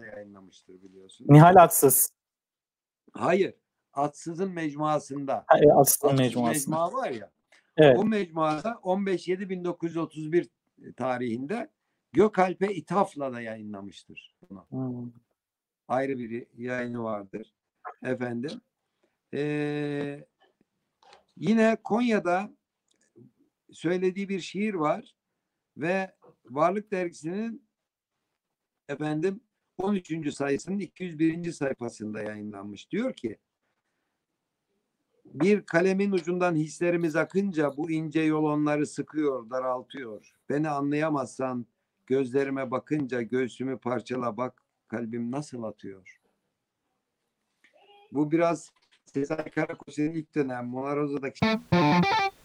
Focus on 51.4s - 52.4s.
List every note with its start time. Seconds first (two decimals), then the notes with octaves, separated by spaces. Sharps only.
51.43 A3
51.73 F3
51.81 D3
51.92 F3
52.03 G4
52.11 A4
52.19 G4